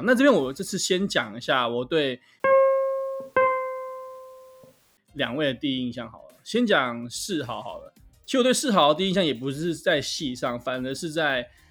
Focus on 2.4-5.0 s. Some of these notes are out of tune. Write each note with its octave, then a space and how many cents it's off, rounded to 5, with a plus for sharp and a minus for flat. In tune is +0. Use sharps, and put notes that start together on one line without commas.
C5 +45
C5 -15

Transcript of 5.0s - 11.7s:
两位的第一印象好了，先讲世豪好了。其实我对世豪的第一印象也不是在戏上，反而是在